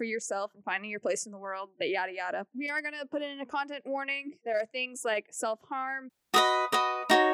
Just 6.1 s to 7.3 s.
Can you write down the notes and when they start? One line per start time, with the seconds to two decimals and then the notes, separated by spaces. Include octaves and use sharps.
6.34 F#4 B4 D#5 D#6
6.72 F#4 B4 D#5
7.10 D#4 F#4 C#5